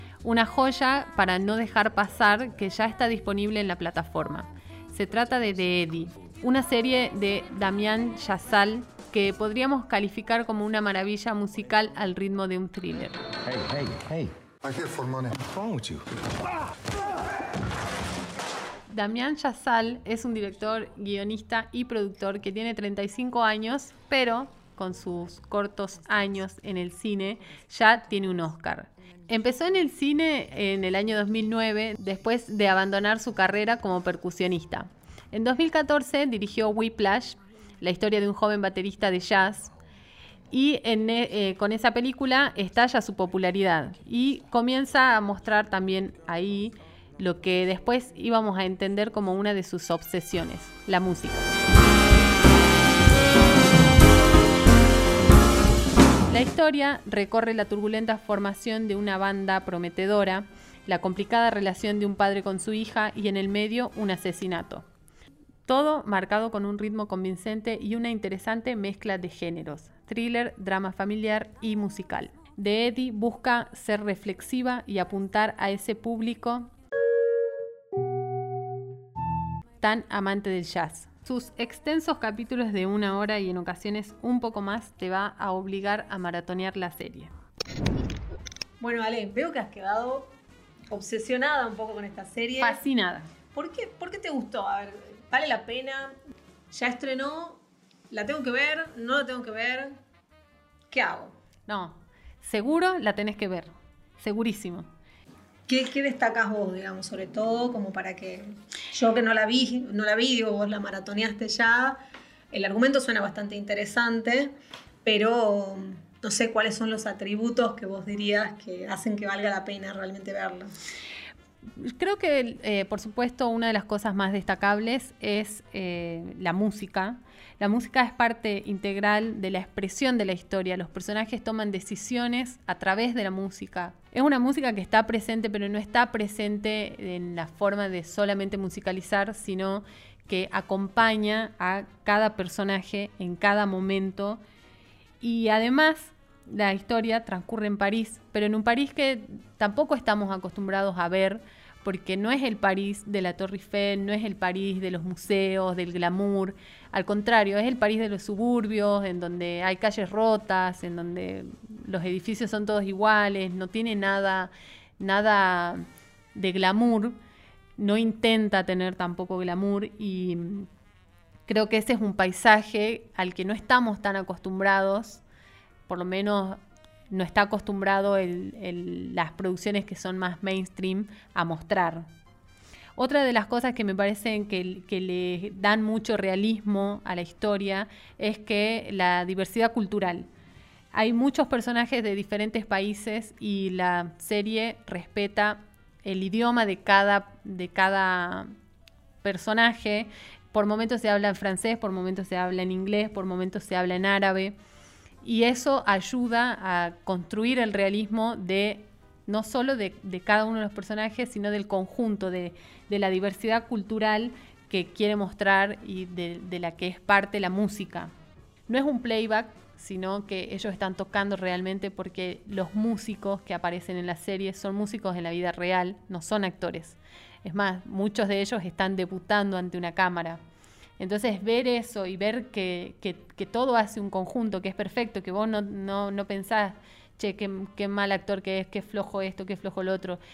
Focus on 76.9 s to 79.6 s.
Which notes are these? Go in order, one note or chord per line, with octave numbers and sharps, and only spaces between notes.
A#4 C#5 G#6
B2 G4 F#5
E2 B2 E3 A5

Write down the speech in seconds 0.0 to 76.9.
Una joya para no dejar pasar que ya está disponible en la plataforma. Se trata de The Eddie, una serie de Damián Chazal que podríamos calificar como una maravilla musical al ritmo de un thriller. Hey, hey, hey. Damián Chazal es un director, guionista y productor que tiene 35 años, pero con sus cortos años en el cine ya tiene un Oscar. Empezó en el cine en el año 2009 después de abandonar su carrera como percusionista. En 2014 dirigió Whiplash, la historia de un joven baterista de jazz, y eh, con esa película estalla su popularidad y comienza a mostrar también ahí lo que después íbamos a entender como una de sus obsesiones, la música. La historia recorre la turbulenta formación de una banda prometedora, la complicada relación de un padre con su hija y en el medio un asesinato. Todo marcado con un ritmo convincente y una interesante mezcla de géneros, thriller, drama familiar y musical. De Eddie busca ser reflexiva y apuntar a ese público